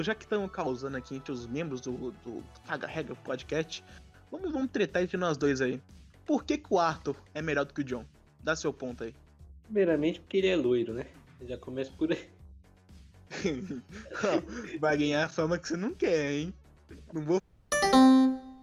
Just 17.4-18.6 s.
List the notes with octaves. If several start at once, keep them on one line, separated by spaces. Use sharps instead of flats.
D5
G4
C4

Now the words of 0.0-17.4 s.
já que estamos causando aqui entre os membros do, do Caga Regra Podcast, vamos, vamos tretar entre nós dois aí. Por que, que o Arthur é melhor do que o John? Dá seu ponto aí. Primeiramente porque ele é loiro, né? Eu já começa por aí. Vai ganhar a fama que você não quer, hein? Não vou